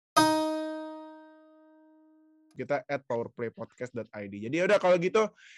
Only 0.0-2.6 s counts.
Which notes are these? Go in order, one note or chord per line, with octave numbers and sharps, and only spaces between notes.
D#4 D#5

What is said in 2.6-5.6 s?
kita at powerplaypodcast.id. Jadi udah kalau gitu